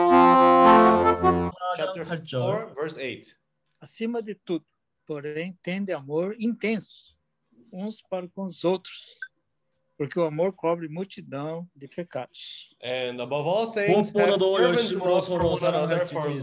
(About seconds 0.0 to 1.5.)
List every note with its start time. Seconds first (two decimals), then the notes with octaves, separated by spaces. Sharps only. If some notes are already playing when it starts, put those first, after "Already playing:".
Already playing: F3
0.11 C4
0.38 F3
0.64 A3 A4
0.84 F#4
0.91 F2
1.04 A4
1.17 F2
1.23 F#4